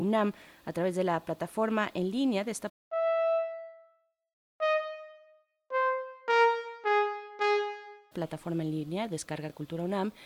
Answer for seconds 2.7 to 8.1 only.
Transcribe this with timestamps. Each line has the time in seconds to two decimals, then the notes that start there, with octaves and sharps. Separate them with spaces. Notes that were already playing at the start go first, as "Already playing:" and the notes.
2.93 E5
4.61 D#5
5.72 C5
6.28 A#4
6.85 G#4
7.40 G#4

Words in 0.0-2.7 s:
UNAM a través de la plataforma en línea, de esta